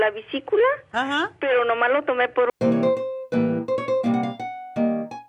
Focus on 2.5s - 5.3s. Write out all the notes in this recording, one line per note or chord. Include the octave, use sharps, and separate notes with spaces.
C3 E3 G3 A#3 C5
C#5
C5
C5
A2 E3 G3 A#3 B4
C5
C#5
C5
C3 E3 G3 A#3 F5
F#5
F5
F#5
D#3 G3 A#3
G#5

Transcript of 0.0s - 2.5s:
la vesícula, pero nomás lo tomé por